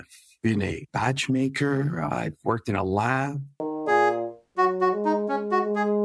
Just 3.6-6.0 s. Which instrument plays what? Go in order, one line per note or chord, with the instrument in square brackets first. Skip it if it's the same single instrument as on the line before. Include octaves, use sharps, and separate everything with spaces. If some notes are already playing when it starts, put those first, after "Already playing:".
Already playing: [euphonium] D#3
[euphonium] A#2 [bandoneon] G#4
[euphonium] F#3 [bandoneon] F#4
[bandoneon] F#4
[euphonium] G#3
[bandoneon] D#4
[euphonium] G#3 [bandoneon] C#4
[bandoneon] F#4
[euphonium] G#3
[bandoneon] G#4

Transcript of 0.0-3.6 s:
I've been a batch maker. I've worked in a lab.